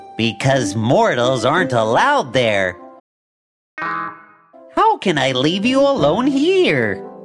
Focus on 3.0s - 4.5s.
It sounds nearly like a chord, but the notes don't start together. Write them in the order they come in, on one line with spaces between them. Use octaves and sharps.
D#4 E3 G#3